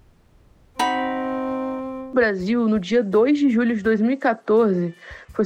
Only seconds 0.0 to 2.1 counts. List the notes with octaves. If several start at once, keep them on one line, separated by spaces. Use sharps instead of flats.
C4 D#4 F#4 B5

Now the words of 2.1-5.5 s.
Brasil, no dia 2 de julho de 2014, foi